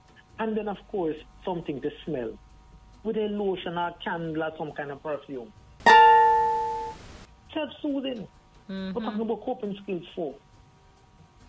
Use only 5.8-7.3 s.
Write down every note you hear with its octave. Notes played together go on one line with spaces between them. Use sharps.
A#4 A5 A#5